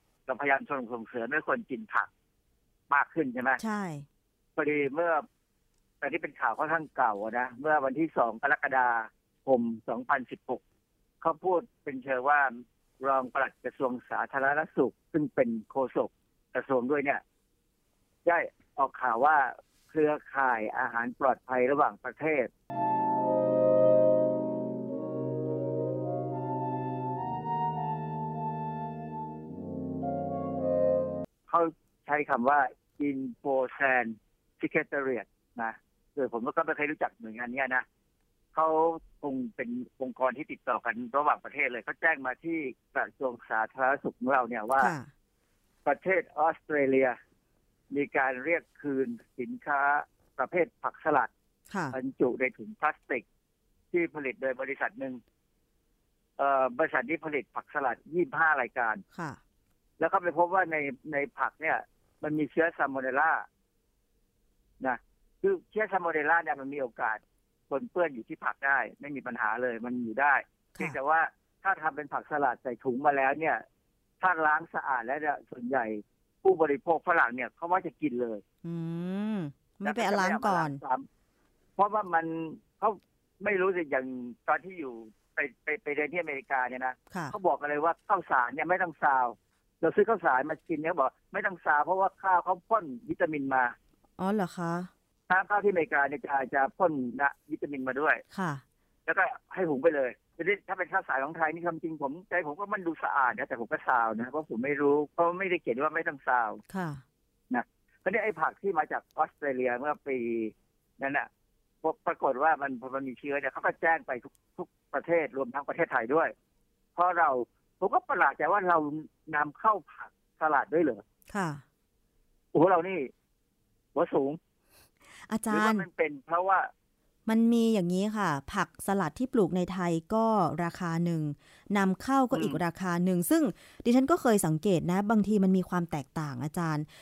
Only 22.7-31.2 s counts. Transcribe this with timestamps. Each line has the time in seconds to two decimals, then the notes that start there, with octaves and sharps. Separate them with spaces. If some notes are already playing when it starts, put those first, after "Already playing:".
Already playing: C3 F#3 A3 D#4 F5 A5
23.17 C5 D#5
24.88 C3 F#3 C4 D#4 A#4 C#5
25.45 A#4 C#5
25.73 C5 D#5
26.02 C#5 F5
26.30 F5 A5
26.59 F5 A5
27.16 D#2 D#3 A3 F#5 A#5
27.45 F#5 A#5
27.73 F5 A5
28.31 F5 A5
29.45 F#2 D#3 A3 C4
30.01 C#5 F5
30.30 C#5 F5
30.58 C5 D#5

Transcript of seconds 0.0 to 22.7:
เราพยายามส่งส่งเสริมให้คนกินผักมากขึ้นใช่ไหมใช่พอดีเมื่อแต่ที่เป็นข่าวค่อนข้างเก่านะ เมื่อวันที่สองกรกฎาคม 2016เขาพูดเป็นเชิงว่า รองปลัดกระทรวงสาธารณสุข ซึ่งเป็นโฆษกกระทรวงด้วยเนี่ยได้ออกข่าวว่าเครือข่ายอาหารปลอดภัยระหว่างประเทศ